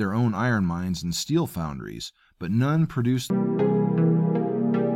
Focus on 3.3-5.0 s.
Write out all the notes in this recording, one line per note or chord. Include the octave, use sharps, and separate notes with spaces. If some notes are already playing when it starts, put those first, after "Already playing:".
Already playing: C3 E3 G3 A#3
C3 G#4
E3
A#3
G3